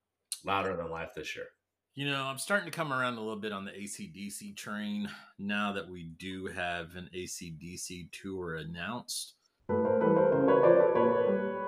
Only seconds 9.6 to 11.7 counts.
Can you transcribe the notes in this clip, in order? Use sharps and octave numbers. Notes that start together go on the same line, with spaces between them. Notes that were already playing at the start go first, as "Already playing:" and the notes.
A2 A4 B4
A#4 C5
E3 G3 A4 B4
A#4 C5
C#3 A#4 C5
B4 C#5
F3 C5 D5
A4 B4
A#2 B4 C#5
G3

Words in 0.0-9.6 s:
Louder Than Life this year? You know, I'm starting to come around a little bit on the ACDC train now that we do have an ACDC tour announced.